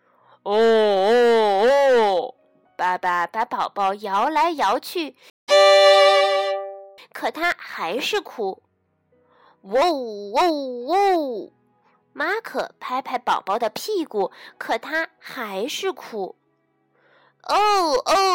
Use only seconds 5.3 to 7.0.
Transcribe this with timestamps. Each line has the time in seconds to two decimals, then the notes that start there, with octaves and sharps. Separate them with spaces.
5.49 G4 D5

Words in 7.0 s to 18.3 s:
可他还是哭。喔喔喔！马可拍拍宝宝的屁股，可他还是哭。哦哦